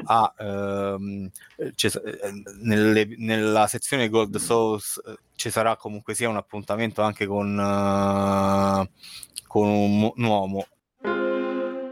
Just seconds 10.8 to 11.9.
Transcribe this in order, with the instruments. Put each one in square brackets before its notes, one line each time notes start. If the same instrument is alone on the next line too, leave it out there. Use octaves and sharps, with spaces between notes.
[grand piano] G#3 F4 [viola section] C4